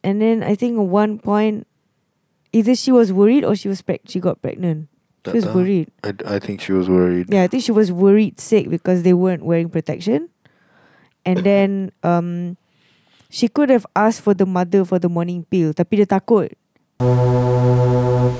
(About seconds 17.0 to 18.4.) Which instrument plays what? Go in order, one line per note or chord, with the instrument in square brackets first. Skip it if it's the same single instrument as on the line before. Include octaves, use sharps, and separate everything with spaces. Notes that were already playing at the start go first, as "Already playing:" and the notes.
Already playing: [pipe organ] B2